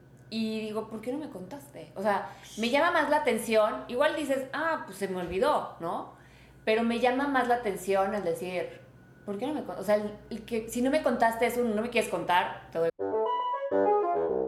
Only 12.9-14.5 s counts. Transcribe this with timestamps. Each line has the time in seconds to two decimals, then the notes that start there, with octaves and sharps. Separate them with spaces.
12.99 G2
13.12 A3
13.26 B5
13.40 B5
13.53 C#5
13.71 G2
13.85 G#4
14.02 F4
14.14 E2
14.28 C2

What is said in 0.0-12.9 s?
y digo, ¿por qué no me contaste? O sea, me llama más la atención, igual dices, ah, pues se me olvidó, ¿no? Pero me llama más la atención el decir, ¿por qué no me? O sea, el, que, si no me contaste eso, no me quieres contar, te doy